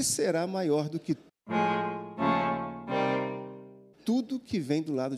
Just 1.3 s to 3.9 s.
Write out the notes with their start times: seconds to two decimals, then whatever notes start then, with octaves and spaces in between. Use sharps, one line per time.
1.46 A2 F3 G#3
2.17 D#2 C#3 F3 A3 C#4
2.87 C3 D#3 G3 C4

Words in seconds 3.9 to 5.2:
tudo que vem do lado